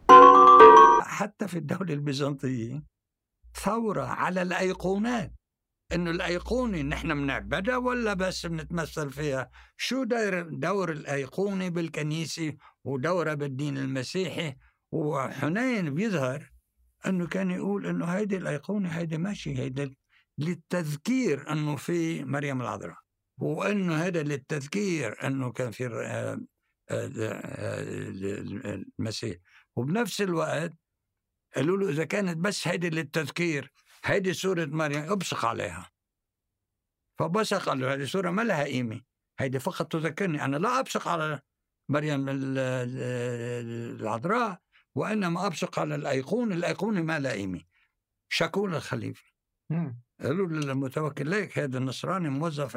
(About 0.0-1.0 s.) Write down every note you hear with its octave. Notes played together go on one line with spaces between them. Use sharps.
C#4 F#4 B4 C6
C#6
D6
D6
F4 A4 C#5 D6
C#6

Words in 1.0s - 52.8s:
حتى في الدولة البيزنطية ثورة على الأيقونات. إنه الأيقونة نحن بنعبدها ولا بس بنتمثل فيها؟ شو دور الأيقونة بالكنيسة ودورها بالدين المسيحي؟ وحنين بيظهر إنه كان يقول إنه هيدي الأيقونة هيدي ماشي هيدي للتذكير إنه في مريم العذراء. وإنه هذا للتذكير إنه كان في آه، آه، آه، المسيح. وبنفس الوقت قالوا له إذا كانت بس هيدي للتذكير هيدي سورة مريم ابصق عليها. فبصق قال له هذه سورة ما لها قيمة. هيدي فقط تذكرني أنا لا أبصق على مريم العذراء وإنما أبصق على الأيقونة الأيقونة ما لها قيمة. شكوا للخليفة قالوا للمتوكل ليك هذا النصراني موظف